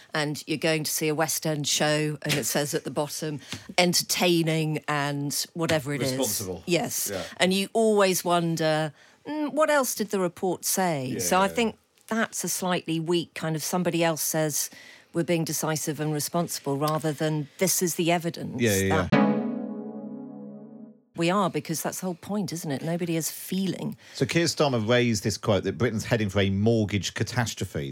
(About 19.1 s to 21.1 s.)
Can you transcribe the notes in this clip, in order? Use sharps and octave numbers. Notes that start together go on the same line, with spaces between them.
D3 G#3 A3 B3 C#4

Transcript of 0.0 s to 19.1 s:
and you're going to see a West End show, and it says at the bottom, entertaining and whatever it is, Responsible. Yes, Yeah. and you always wonder, mm, what else did the report say? so I think that's a slightly weak kind of somebody else says. We're being decisive and responsible rather than this is the evidence Yeah, yeah, that yeah.